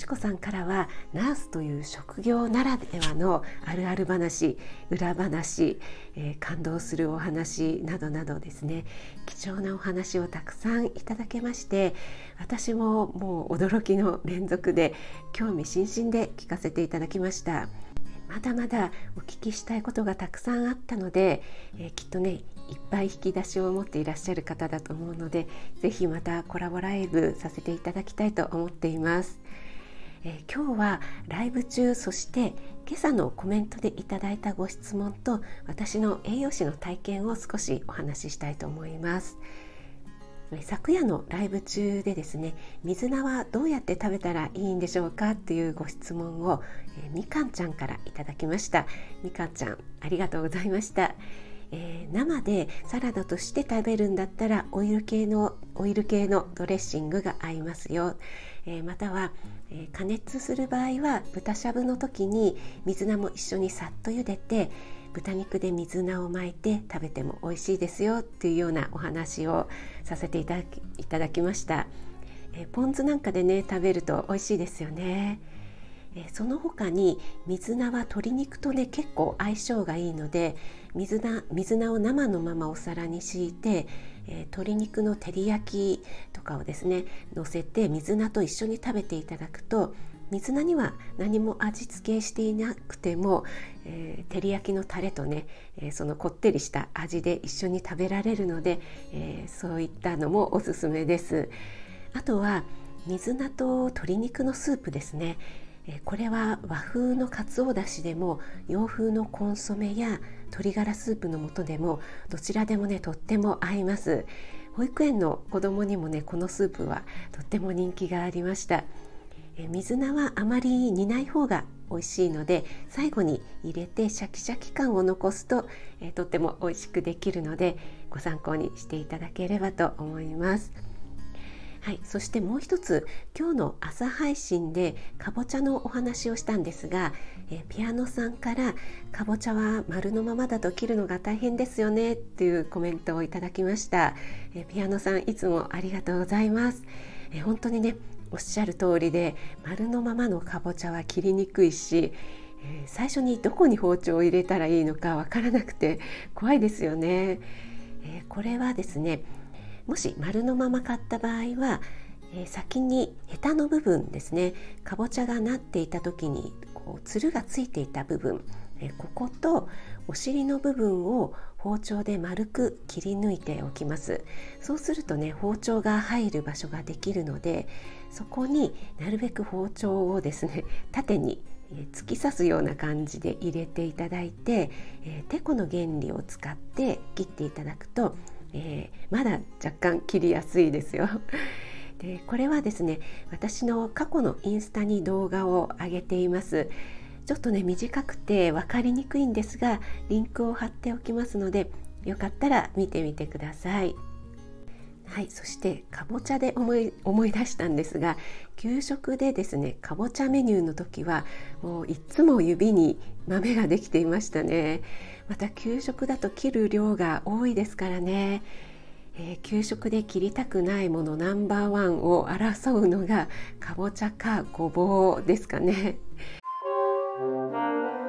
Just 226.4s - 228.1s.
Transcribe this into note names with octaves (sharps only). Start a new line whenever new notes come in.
C6
G4 C#5
C3
A#3 D4
B3 C5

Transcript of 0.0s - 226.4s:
さんからはナースという職業ならではのあるある話裏話、えー、感動するお話などなどですね貴重なお話をたくさんいただけまして私ももう驚きの連続で興味津々で聞かせていただきました。まだまだお聞きしたいことがたくさんあったので、えー、きっとねいっぱい引き出しを持っていらっしゃる方だと思うので是非またコラボライブさせていただきたいと思っています。えー、今日はライブ中そして今朝のコメントでいただいたご質問と私の栄養士の体験を少しお話ししたいと思います。昨夜のライブ中でですね水菜はどうやって食べたらいいんでしょうかっていうご質問を、えー、みかんちゃんからいただきましたみかんちゃんありがとうございました、えー、生でサラダとして食べるんだったらオイル系のオイル系のドレッシングが合いますよ、えー、または、え加熱する場合は豚しゃぶの時に水菜も一緒にさっと茹でて豚肉で水菜を巻いて食べても美味しいですよっていうようなお話をさせていただきいただきました、えポン酢なんかでね食べると美味しいですよね。その他に水菜は鶏肉とね結構相性がいいので水菜水菜を生のままお皿に敷いて、えー、鶏肉の照り焼きとかをですね乗せて水菜と一緒に食べていただくと水菜には何も味付けしていなくても、えー、照り焼きのタレとね、えー、そのこってりした味で一緒に食べられるので、えー、そういったのもおすすめです。あとは水菜と鶏肉のスープですね。これは和風のかつおだしでも洋風のコンソメや鶏ガラスープの素でもどちらでもねとっても合います保育園の子供にもねこのスープはとっても人気がありましたえ水菜はあまり煮ない方が美味しいので最後に入れてシャキシャキ感を残すと、えとっても美味しくできるのでご参考にしていただければと思います。はい、そしてもう一つ今日の朝配信でかぼちゃのお話をしたんですが、えピアノさんから「かぼちゃは丸のままだと切るのが大変ですよね」っていうコメントをいただきました、えピアノさんいつもありがとうございます、え本当にねおっしゃる通りで丸のままのかぼちゃは切りにくいし、えー、最初にどこに包丁を入れたらいいのかわからなくて怖いですよね、えー、これはですねもし丸のまま買った場合は、えー、先にヘタの部分ですねかぼちゃがなっていた時にこうつるがついていた部分えこことお尻の部分を包丁で丸く切り抜いておきます。そうするとね包丁が入る場所ができるのでそこになるべく包丁をですね縦に突き刺すような感じで入れていただいて、えー、てこの原理を使って切っていただくと、えー、まだ若干切りやすいですよ。でこれはですね私の過去のインスタに動画を上げています。ちょっとね短くて分かりにくいんですがリンクを貼っておきますのでよかったら見てみてください。はい、そしてかぼちゃで思い思い出したんですが給食でですねかぼちゃメニューの時はもういつも指に豆ができていましたね。また給食だと切る量が多いですからね、えー、給食で切りたくないものナンバーワンを争うのがかぼちゃかごぼうですかね。